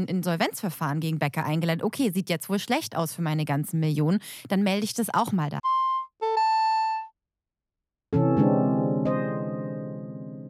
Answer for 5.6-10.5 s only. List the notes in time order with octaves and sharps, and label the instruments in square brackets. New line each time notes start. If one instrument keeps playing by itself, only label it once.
[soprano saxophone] C6
A4
A5
[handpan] C3 E3 C#4 A4
D3 G#3 C4 D4
C5 D#5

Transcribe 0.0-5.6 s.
Insolvenzverfahren gegen Becker eingeleitet. Okay, sieht jetzt wohl schlecht aus für meine ganzen Millionen. Dann melde ich das auch mal da